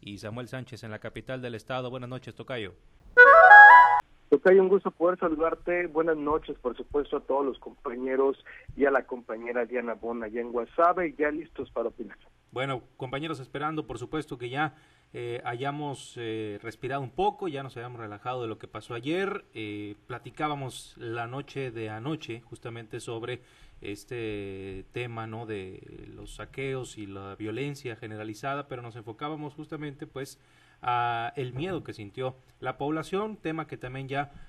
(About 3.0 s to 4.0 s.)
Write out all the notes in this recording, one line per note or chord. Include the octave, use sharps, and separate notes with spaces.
B4
C#5
E5
F#5
G#5
B5